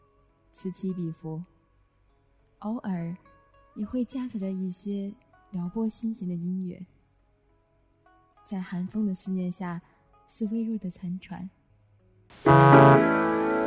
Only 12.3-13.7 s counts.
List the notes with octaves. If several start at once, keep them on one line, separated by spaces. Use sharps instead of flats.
C#3 E3
A3 C#4 E4 G4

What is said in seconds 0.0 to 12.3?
此起彼伏。偶尔，也会夹杂着一些撩拨心弦的音乐，在寒风的肆虐下，似微弱的残喘。